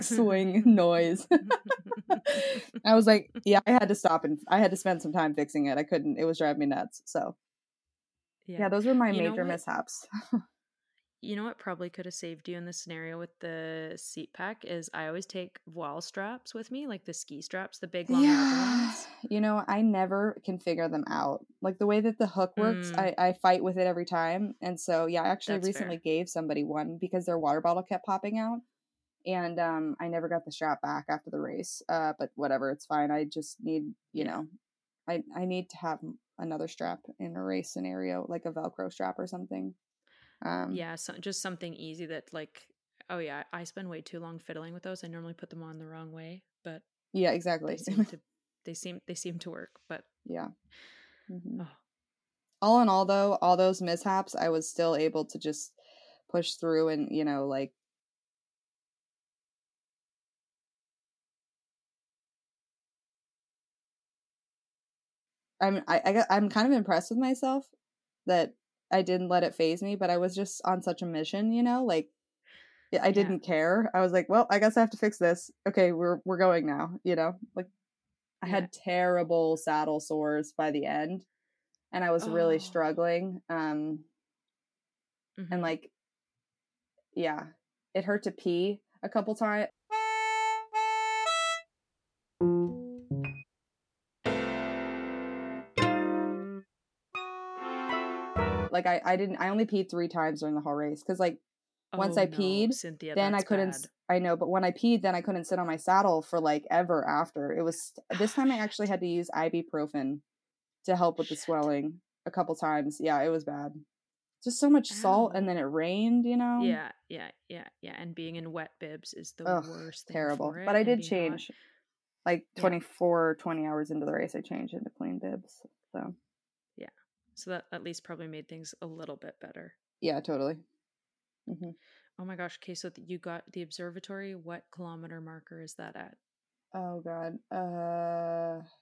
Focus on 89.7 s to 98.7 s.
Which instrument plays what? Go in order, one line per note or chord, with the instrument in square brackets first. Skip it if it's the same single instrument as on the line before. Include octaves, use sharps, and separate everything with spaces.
[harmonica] A4
A4
E5
[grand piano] F3
B3
C#3
D#7
[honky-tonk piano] C2 A3 B4 [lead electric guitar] C4 F4
[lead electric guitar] G3 [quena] D#4 [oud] F4 C5 [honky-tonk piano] A6 D#7
[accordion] F#4 [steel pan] D#6
[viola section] C4 F4 A4
[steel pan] E5 B5
[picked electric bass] E2 G2 [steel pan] A#4 E5 [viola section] B4 D5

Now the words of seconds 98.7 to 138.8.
Like I I didn't I only peed 3 times during the whole race cuz like once Oh, I no, peed, Cynthia, then I couldn't. bad. I know, but when I peed, then I couldn't sit on my saddle for like ever after. It was this time I actually had to use ibuprofen to help with the swelling a couple times. Yeah, it was bad. Just so much salt, and then it rained. You know. Yeah, yeah, yeah, yeah. And being in wet bibs is the Ugh, worst thing terrible. But I did hot. change. Like Yeah. 24, 20 hours into the race, I changed into clean bibs. So Yeah. So that at least probably made things a little bit better. yeah, totally. hmm Oh my gosh. Okay, so you got the observatory. What kilometer marker is that at? Oh God, uh,